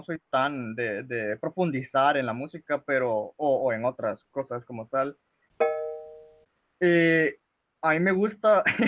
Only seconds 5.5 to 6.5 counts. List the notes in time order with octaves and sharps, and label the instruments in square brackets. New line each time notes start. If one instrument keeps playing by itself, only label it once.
[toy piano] A#4 D#5 G5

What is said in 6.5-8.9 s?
Eh, a mí me gusta,